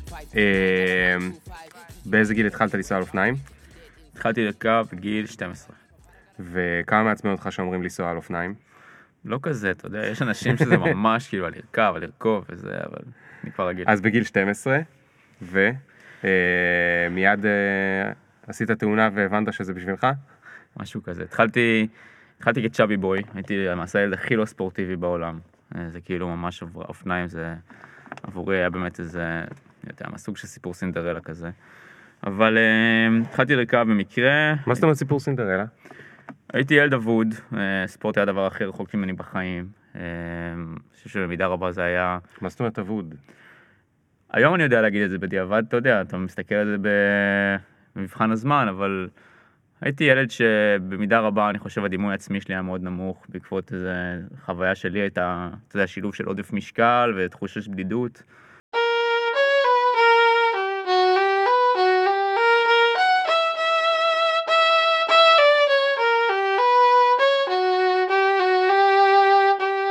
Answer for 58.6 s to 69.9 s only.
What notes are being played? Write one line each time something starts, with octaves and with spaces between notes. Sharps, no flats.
A#4
C#5
B4
A#4
G4
F#4
G4
B4
F#4
G4
A#4
A#4
F#5
E5
E5
E5
E5
D5
C#5
A#4
G4
B4
C#5
F#4
G4
F#4
G4
G4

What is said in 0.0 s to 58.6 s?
אה, באיזה גיל התחלת לנסוע על אופניים? התחלתי לרכב בגיל 12. וכמה מעצבן אותך שאומרים לנסוע על אופניים? לא כזה, אתה יודע, יש אנשים שזה ממש כאילו על לרכב, על לרכוב וזה, אבל אני כבר רגיל. אז בגיל 12, ומיד אה, עשית תאונה והבנת שזה בשבילך? משהו כזה. התחלתי, התחלתי כצ'אבי בוי, הייתי למעשה הילד הכי לא ספורטיבי בעולם. אה, זה כאילו ממש אופניים זה עבורי היה באמת איזה, אני יודע, סוג של סיפור סינדרלה כזה. אבל אה, התחלתי לרכב במקרה, מה זאת אומרת סיפור סינדרלה? הייתי ילד אבוד, אה, ספורט היה הדבר הכי רחוק ממני בחיים. אה, אני חושב שבמידה רבה זה היה... מה זאת אומרת אבוד? היום אני יודע להגיד את זה בדיעבד, אתה יודע, אתה מסתכל על זה במבחן הזמן, אבל הייתי ילד שבמידה רבה, אני חושב, הדימוי העצמי שלי היה מאוד נמוך, בעקבות איזה חוויה שלי הייתה, אתה יודע, שילוב של עודף משקל ותחושה של בדידות.